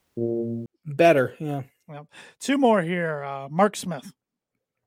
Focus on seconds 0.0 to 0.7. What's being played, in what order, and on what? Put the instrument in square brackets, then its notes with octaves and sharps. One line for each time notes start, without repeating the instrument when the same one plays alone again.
[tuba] A#2